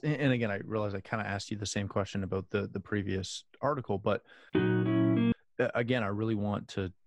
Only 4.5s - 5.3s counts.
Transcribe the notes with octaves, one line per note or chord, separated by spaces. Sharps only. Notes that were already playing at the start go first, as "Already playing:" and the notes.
A#2 F#3 D#4 F#4
C#4 E4
A#3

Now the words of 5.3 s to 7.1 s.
uh, again, I really want to